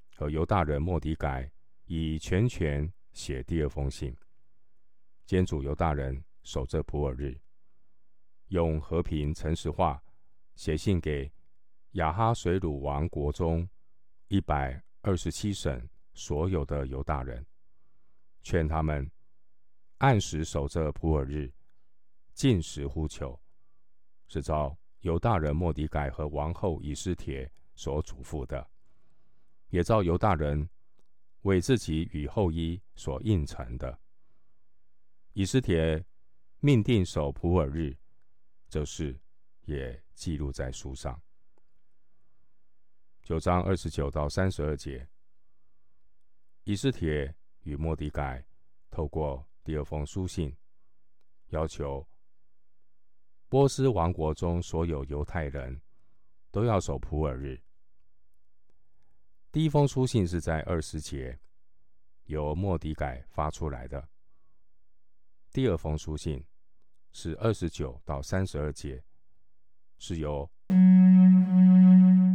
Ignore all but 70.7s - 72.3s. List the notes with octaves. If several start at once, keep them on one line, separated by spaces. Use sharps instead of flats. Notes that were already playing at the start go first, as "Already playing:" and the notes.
Already playing: F#3
F#3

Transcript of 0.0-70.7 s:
和犹大人莫迪改以全权写第二封信，监主犹大人守着普尔日，用和平诚实话写信给亚哈水鲁王国中一百二十七省所有的犹大人。劝他们按时守着普尔日，进食呼求，是照犹大人莫迪改和王后以斯帖所嘱咐的，也照犹大人为自己与后裔所应承的。以斯帖命定守普尔日，这事也记录在书上。九章二十九到三十二节，以斯帖。与莫迪改透过第二封书信，要求波斯王国中所有犹太人都要守普尔日。第一封书信是在二十节由莫迪改发出来的，第二封书信是二十九到三十二节，是由